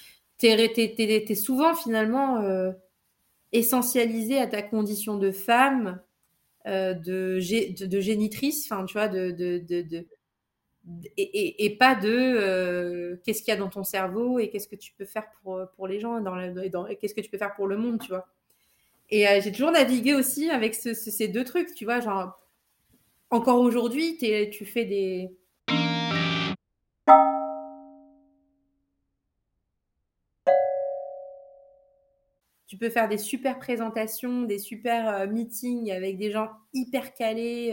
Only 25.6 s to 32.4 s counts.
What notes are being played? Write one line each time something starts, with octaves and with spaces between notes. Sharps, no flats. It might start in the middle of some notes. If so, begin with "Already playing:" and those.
E3 A#3 C#4 D4
F#2 E3 G4 A#6
C#4 D#5 G5 A#5 D#6 E6
C#5 D5 F5 F#5